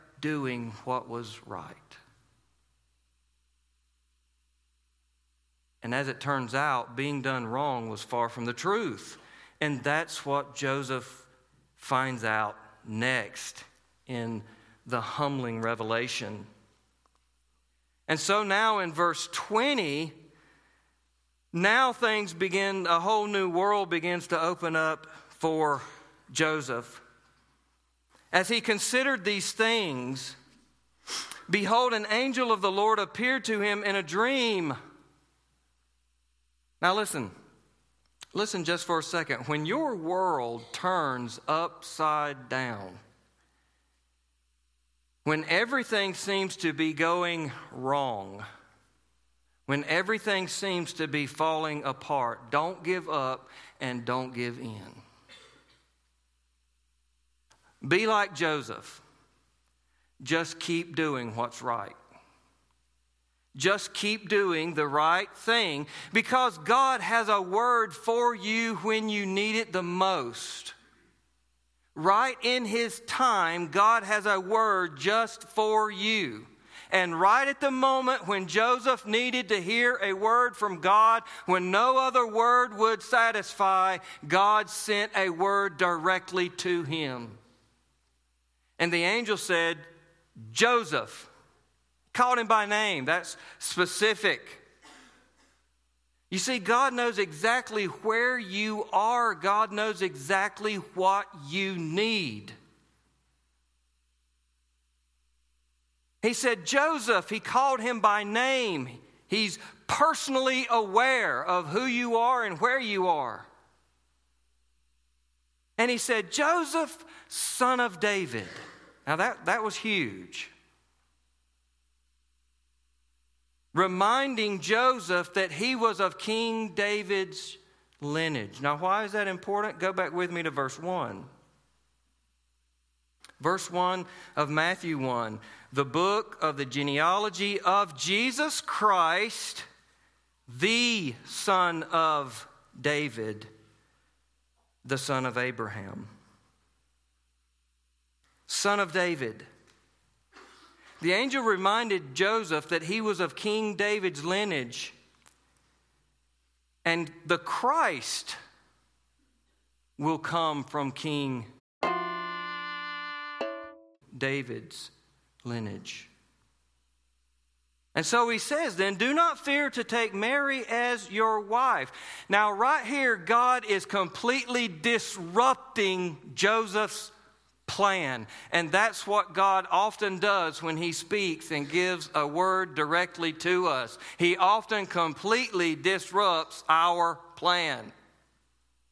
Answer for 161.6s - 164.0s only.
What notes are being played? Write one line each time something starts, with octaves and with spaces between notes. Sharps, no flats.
F3 D4 E4 F#4 C6
E4 C#5